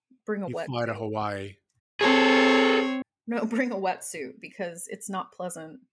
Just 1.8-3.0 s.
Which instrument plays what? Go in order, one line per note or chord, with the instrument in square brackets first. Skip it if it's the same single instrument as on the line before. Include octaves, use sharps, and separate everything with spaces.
[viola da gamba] C4 C#5 [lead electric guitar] G#4 A4